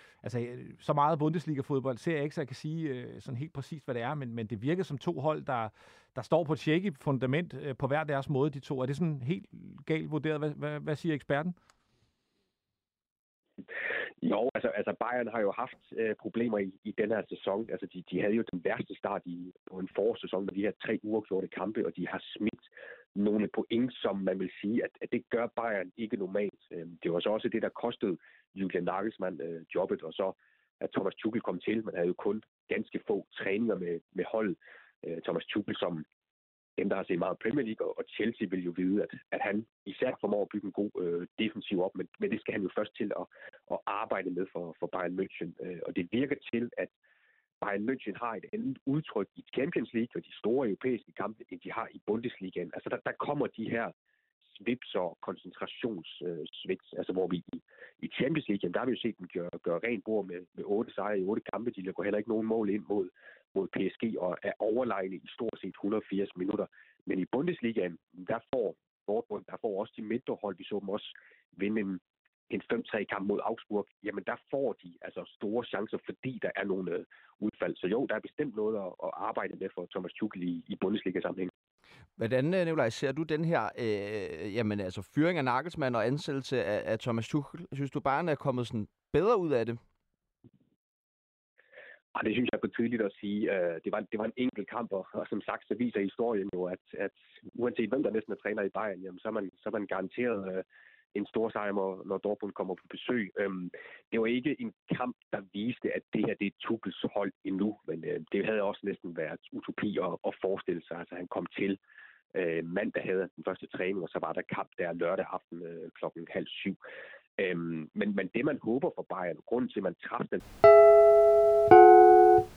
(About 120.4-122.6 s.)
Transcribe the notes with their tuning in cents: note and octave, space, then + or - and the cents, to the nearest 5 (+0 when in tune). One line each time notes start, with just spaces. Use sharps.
G#4 +0 E5 +15
F4 +25 G#4 +45 F#5 +0